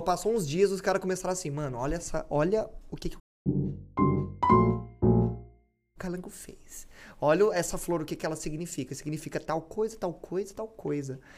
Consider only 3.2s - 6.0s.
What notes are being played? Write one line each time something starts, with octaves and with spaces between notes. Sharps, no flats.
F#1 F#2 D3 G3
F#1 F#2 D3 G3 C6
B5
A#1 A#2 F#3 A3 C6
A#1 A#2 F#3 A3